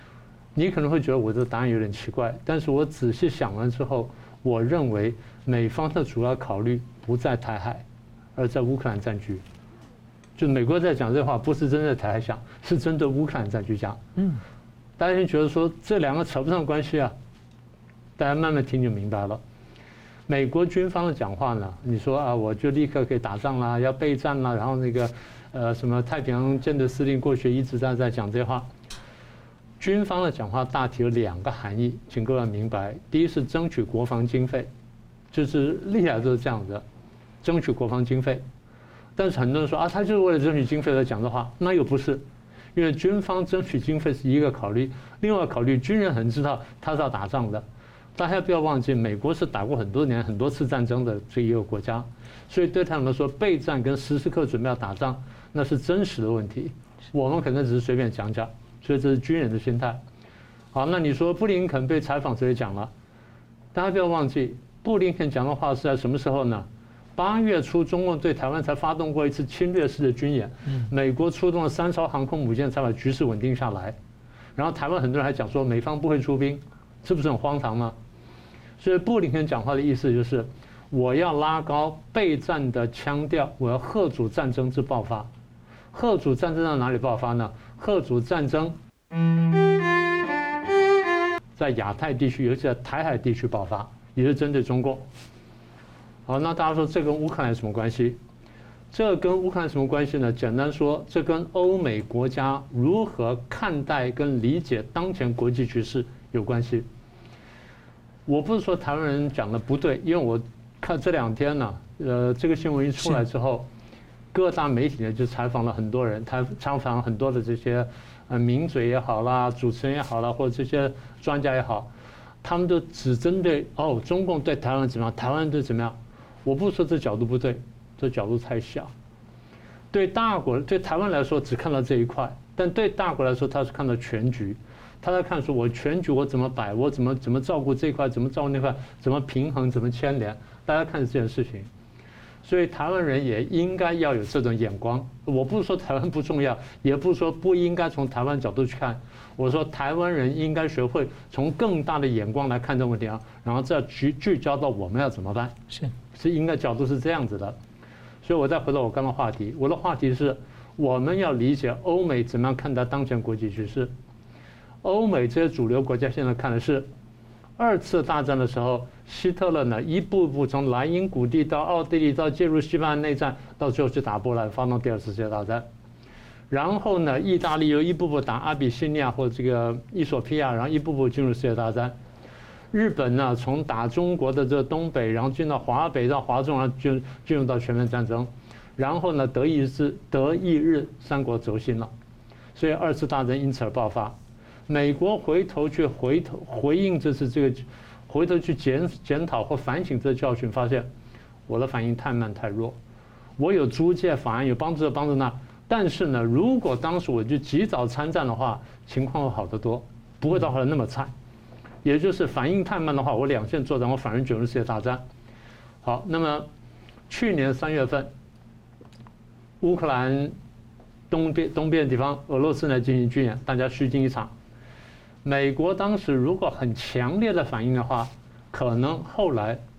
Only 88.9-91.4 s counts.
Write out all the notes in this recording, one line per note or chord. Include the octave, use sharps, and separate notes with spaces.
E3
G4
F4
D4
G4
F4